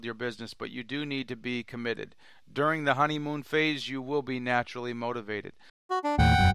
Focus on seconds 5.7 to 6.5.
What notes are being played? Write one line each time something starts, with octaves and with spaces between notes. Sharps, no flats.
F#4
D4
D#2 A2 F#5 G5
E1 F#2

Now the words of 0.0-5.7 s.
your business, but you do need to be committed. During the honeymoon phase, you will be naturally motivated.